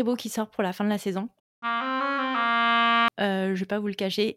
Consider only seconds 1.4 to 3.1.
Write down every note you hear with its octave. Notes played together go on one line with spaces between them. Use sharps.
A#3
C4
C#4
C4
A#3